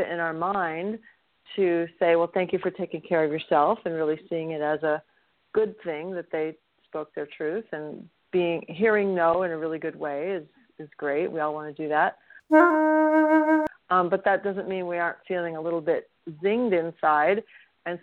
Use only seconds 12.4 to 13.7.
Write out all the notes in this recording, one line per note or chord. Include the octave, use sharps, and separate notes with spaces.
D#4
F4
D#4